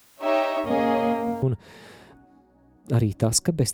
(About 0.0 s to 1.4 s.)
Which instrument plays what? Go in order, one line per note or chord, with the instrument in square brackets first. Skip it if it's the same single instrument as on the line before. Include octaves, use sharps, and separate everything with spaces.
[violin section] D#4 G4 C#5 E5
[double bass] A#3 [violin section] C#4 G#4 D#5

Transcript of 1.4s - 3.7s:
un arī tas, ka bez